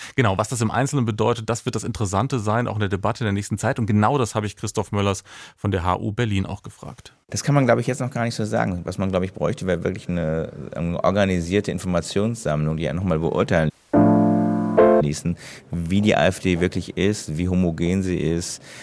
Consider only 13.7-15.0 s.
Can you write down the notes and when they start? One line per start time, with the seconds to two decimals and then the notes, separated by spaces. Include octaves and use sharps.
13.93 A2 F3 D4
14.77 A3 F4 C5